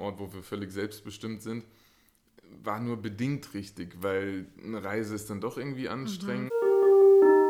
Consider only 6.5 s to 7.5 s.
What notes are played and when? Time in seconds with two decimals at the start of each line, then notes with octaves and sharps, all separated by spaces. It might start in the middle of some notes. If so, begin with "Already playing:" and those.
Already playing: A#4
6.62 G4
6.83 G4
7.02 G4
7.22 D#4